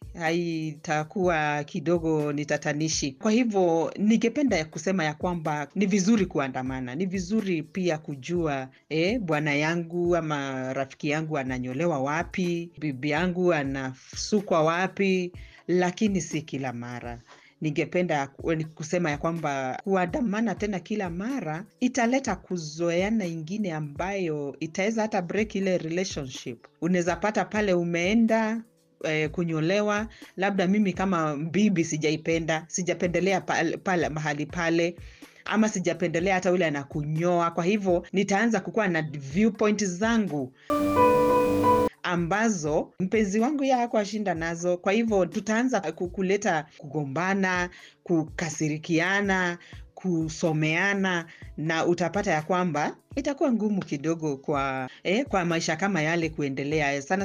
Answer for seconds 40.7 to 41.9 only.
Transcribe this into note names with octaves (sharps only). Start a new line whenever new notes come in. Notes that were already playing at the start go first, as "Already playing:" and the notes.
Already playing: D4 D5 D6
G2
A3 B4 B5
D3
D4 B4 B5
G2
A3 B4 B5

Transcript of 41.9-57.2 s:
ambazo mpenzi wangu ya hakuashinda nazo. Kwa hivyo tutaanza kuleta kugombana kukasirikiana kusomeana na utapata ya kwamba itakuwa ngumu kidogo kwa eh, kwa maisha kama yale kuendelea sana